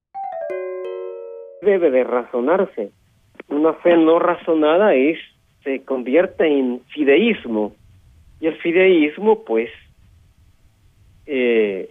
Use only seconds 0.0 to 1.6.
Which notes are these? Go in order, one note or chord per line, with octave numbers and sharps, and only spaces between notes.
G5
F#5
E5
D5
F#4 C#5
A#4